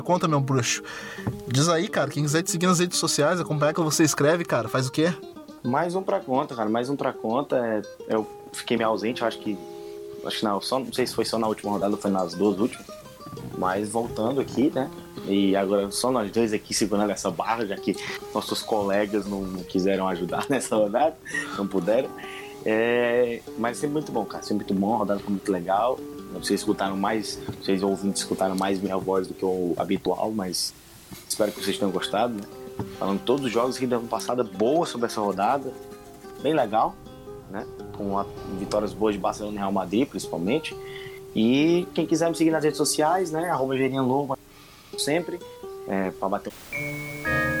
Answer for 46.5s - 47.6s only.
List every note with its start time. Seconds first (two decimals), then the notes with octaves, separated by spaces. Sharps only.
46.73 D3 C#7 D7
47.25 D#2 C#3 D#4 C5 D#5 G#6